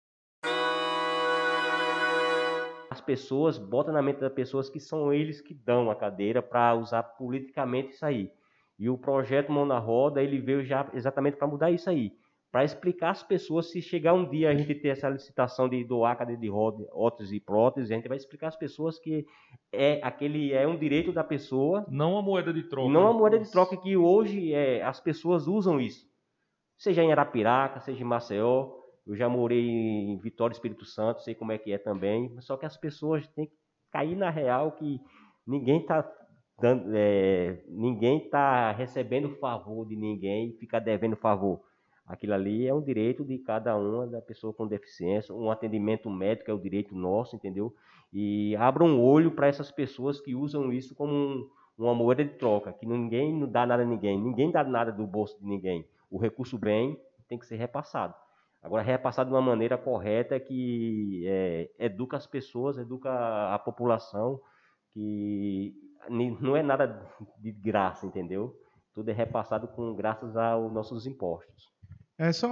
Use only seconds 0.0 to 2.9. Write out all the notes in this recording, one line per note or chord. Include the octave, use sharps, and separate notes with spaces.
E3 D#4 F#4 B4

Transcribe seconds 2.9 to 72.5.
as pessoas, bota na mente das pessoas que são eles que dão a cadeira para usar politicamente isso aí. E o projeto Mão na Roda, ele veio já exatamente para mudar isso aí. Para explicar às pessoas, se chegar um dia a gente ter essa licitação de doar cadeira de roda, óteses e próteses, a gente vai explicar às pessoas que é aquele é um direito da pessoa. Não a moeda de troca. Não a moeda de troca que hoje é, as pessoas usam isso. Seja em Arapiraca, seja em Maceió, eu já morei em Vitória, Espírito Santo, sei como é que é também. Só que as pessoas têm que cair na real que ninguém está dando, é, ninguém está recebendo favor de ninguém e fica devendo favor. Aquilo ali é um direito de cada uma da pessoa com deficiência. Um atendimento médico é o direito nosso, entendeu? E abra um olho para essas pessoas que usam isso como um, uma moeda de troca, que ninguém não dá nada a ninguém, ninguém dá nada do bolso de ninguém. O recurso bem tem que ser repassado. Agora, repassar de uma maneira correta que é, educa as pessoas, educa a população, que não é nada de graça, entendeu? Tudo é repassado com graças aos nossos impostos. É só